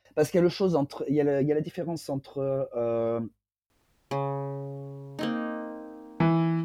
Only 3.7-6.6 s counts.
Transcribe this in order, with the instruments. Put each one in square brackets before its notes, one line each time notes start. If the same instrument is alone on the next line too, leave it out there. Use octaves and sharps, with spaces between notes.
[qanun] C#3
A#3 C4 D#4
[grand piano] E3